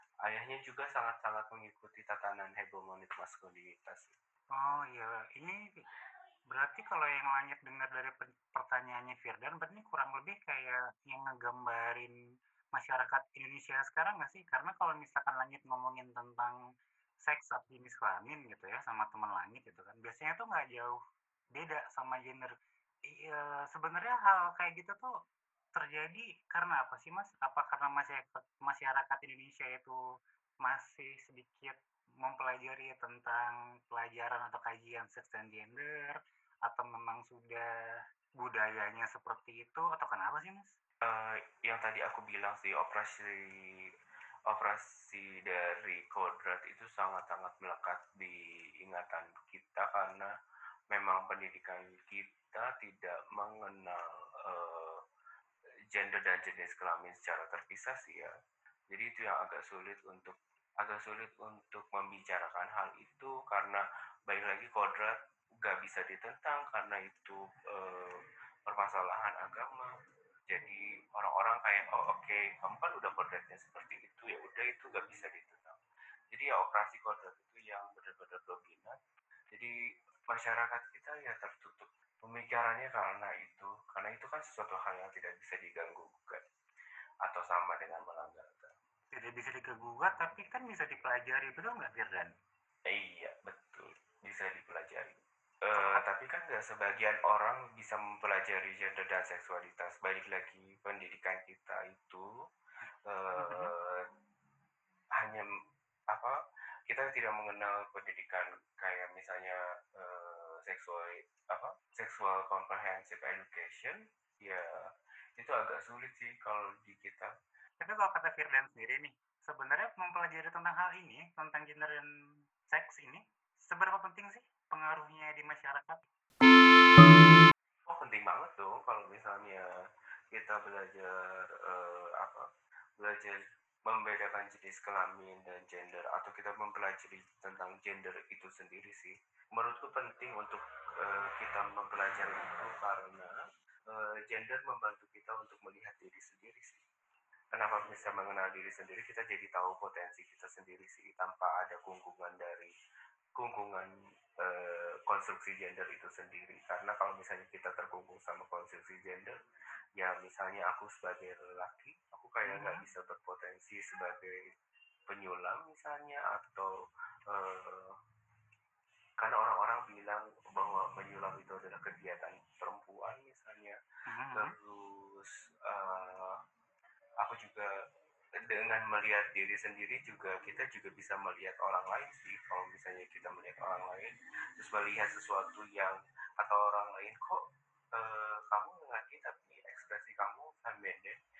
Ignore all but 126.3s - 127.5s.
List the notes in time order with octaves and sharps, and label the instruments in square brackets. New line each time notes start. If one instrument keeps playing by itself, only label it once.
[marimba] C4 [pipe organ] F4 A4
[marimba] D#3 D4 D#6 [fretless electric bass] E3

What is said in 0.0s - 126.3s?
ayahnya juga sangat-sangat mengikuti tatanan hegemonik maskulinitas. Oh iya, ini Berarti kalau yang Langit dengar dari pertanyaannya Firdan, berarti kurang lebih kayak yang ngegambarin masyarakat Indonesia sekarang nggak sih? Karena kalau misalkan Langit ngomongin tentang seks atau jenis kelamin gitu ya sama teman Langit gitu kan, biasanya tuh nggak jauh beda sama gender. Iya, sebenarnya hal kayak gitu tuh terjadi karena apa sih mas? Apa karena masyarakat masyarakat Indonesia itu masih sedikit mempelajari tentang pelajaran atau kajian seks dan gender atau memang sudah budayanya seperti itu atau kenapa sih mas? Uh, yang tadi aku bilang sih operasi operasi dari kodrat itu sangat-sangat melekat di ingatan kita karena memang pendidikan kita tidak mengenal uh, gender dan jenis kelamin secara terpisah sih ya. Jadi itu yang agak sulit untuk agak sulit untuk membicarakan hal itu karena baik lagi kodrat gak bisa ditentang karena itu e, permasalahan agama. Jadi orang-orang kayak oh oke okay, kamu kan udah kodratnya seperti itu ya udah itu gak bisa ditentang. Jadi ya operasi kodrat itu yang benar-benar dominan. Jadi masyarakat kita ya tertutup pemikirannya karena itu karena itu kan sesuatu hal yang tidak bisa diganggu gugat atau sama dengan melanggar tidak bisa digugat tapi kan bisa dipelajari betul nggak Firdan? Iya betul. Bisa dipelajari. Uh, tapi kan nggak sebagian orang bisa mempelajari gender dan seksualitas. Balik lagi pendidikan kita itu uh, hanya apa kita tidak mengenal pendidikan kayak misalnya uh, seksual apa seksual comprehensive education. Ya itu agak sulit sih kalau di kita tapi kalau kata Firdan sendiri nih, sebenarnya mempelajari tentang hal ini, tentang gender dan seks ini, seberapa penting sih pengaruhnya di masyarakat?